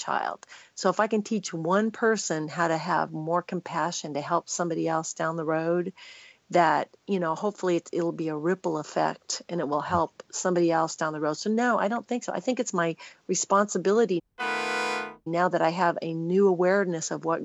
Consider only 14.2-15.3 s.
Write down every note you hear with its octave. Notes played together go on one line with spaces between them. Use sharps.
D#3 A3 B3 F4 B4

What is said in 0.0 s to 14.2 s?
child. So if I can teach one person how to have more compassion to help somebody else down the road, that you know, hopefully it, it'll be a ripple effect and it will help somebody else down the road. So no, I don't think so. I think it's my responsibility